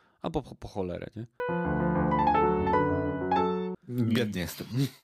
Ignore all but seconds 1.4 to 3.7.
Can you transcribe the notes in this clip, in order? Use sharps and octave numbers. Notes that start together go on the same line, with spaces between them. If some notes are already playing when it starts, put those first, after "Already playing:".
Already playing: B4 B5
F3
D2
F3
D2
F3 B5
A5
D2 G#5
A4 A5
F#3
F#1
A5
D3 B4 B5
F#2
F#2
F#3
G#5
F#3 A4 A5